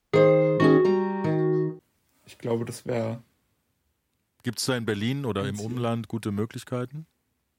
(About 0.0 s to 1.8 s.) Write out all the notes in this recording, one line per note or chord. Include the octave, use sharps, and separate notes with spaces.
D#3 G#4 C5
D#3 C#4 F#4 G#4
G3 A#5
D#3